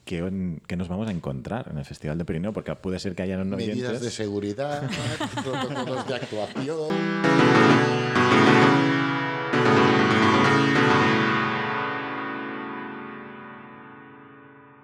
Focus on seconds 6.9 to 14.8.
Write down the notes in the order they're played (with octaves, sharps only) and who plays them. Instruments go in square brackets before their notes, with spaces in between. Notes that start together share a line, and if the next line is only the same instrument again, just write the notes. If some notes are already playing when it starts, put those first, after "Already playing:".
Already playing: [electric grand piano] E3 G3
C#3 E3
B2 D3
A2 C#3
B2 D3
G2 B2
A2 C#3
B2 D3
C#3 E3
B2 D3
A2 C#3
G2 B2
A2
G2
A2
G2 B2
A2 C#3
A2 C#3
B2 D3
G2
A2